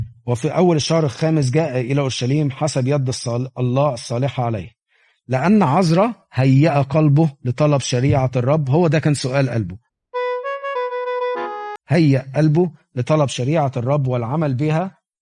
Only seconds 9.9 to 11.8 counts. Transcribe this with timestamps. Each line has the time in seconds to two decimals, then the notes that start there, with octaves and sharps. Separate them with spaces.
10.15 B4
10.45 C#5
10.64 C#5
10.75 B4
10.91 B4
11.06 B4
11.21 B4
11.36 B3 F4 G#4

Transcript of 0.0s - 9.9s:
وفي أول الشهر الخامس جاء إلى أورشليم حسب يد الله الصالحة عليه. لأن عذرا هيأ قلبه لطلب شريعة الرب. هو ده كان سؤال قلبه.